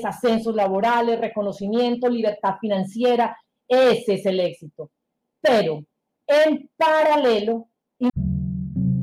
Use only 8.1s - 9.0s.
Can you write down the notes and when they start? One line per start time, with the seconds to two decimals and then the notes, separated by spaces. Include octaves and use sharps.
8.16 D#2 C#3 F#3 A3
8.76 C3 F#3 C4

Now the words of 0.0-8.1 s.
ascensos laborales, reconocimiento, libertad financiera, ese es el éxito. Pero en paralelo, y